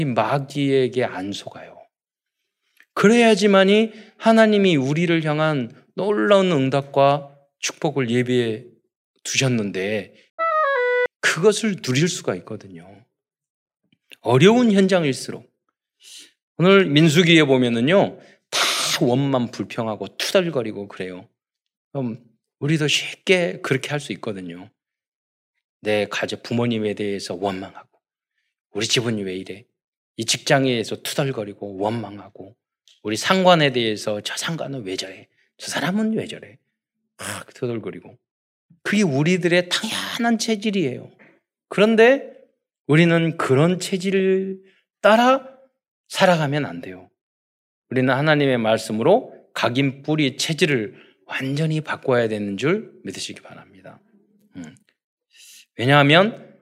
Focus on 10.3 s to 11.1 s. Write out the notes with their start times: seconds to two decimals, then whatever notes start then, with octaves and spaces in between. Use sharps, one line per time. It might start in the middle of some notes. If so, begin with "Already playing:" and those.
10.39 E5
10.51 D#5
10.63 C#5
10.76 B4